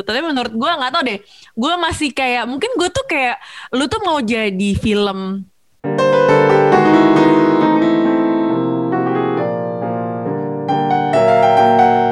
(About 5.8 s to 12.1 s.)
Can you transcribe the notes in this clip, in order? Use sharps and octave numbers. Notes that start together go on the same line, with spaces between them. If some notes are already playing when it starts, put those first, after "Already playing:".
D3 G3 A#3
C5
B4
D3 G3 A#3 A4
G4
D#3 G#3 B3 F#4
D#4
E4
D#3 G#3 B3 D#4
E3 A3 C4 D#4
D#4
E4
E3 A3 C4
C3 F3 A#3
C3 F3 A#3 F#4
G4
G#4
A#2 F3 A#3 D5
A#2 F3 A#3
D3 G3 A#3
D3 G3 A#3 G5
F#5
A#2 F#3 A#3 E5
F5
G5
A#2 F#3 A#3 G5
F#5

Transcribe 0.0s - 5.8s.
Tapi menurut gua nggak tahu deh. Gua masih kayak mungkin gue tuh kayak lu tuh mau jadi film